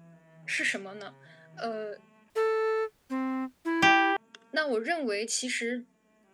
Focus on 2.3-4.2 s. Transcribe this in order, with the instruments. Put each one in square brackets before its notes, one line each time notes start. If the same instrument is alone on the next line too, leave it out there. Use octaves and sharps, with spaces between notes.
[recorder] A4
C4
E4
[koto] G4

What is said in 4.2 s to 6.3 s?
那我认为其实